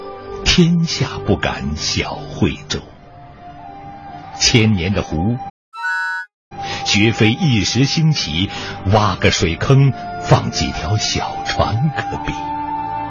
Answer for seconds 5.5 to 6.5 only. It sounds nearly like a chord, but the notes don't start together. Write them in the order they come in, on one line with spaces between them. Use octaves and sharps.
E6 A#5 F#6 G#6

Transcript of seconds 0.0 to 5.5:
天下不敢小惠州。千年的湖，